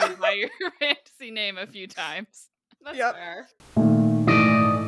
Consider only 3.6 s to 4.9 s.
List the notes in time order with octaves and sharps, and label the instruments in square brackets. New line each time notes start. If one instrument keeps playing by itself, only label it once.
[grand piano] A#2 D#3 [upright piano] A3
[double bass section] G#2 A3 [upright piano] E3 [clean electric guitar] D5 D#5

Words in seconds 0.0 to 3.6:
to you by your fantasy name a few times. That's Yep. fair.